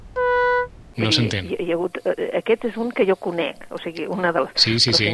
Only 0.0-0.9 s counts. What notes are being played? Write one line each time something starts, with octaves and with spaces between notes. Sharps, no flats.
B4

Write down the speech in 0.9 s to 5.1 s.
No s'entén. Hi, hi ha hagut, eh, aquest és un que jo conec, o sigui, una de les... Sí, sí, sí.